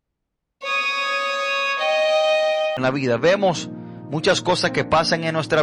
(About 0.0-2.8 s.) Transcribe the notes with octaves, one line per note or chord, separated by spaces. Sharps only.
C#5 D#6
D#5 G5